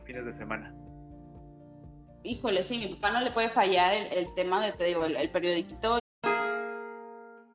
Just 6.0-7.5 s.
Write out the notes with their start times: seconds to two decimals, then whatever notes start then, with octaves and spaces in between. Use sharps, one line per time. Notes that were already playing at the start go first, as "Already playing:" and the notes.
6.23 A#3 G#4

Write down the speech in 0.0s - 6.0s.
fines de semana híjole, sí, mi papá no le puede fallar el, tema de, te digo, el, periodiquito,